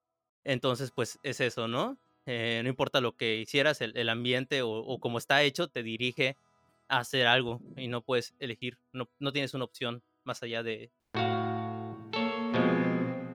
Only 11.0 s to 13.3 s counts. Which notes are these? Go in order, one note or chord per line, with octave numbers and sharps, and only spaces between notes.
A2 F#4 F5
A#3 A4 C#5
B2 F3 G#3 C4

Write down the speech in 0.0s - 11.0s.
Entonces, pues es eso, ¿no? Eh, no importa lo que hicieras, el, el ambiente o, o como está hecho te dirige a hacer algo y no puedes elegir, no, no tienes una opción más allá de,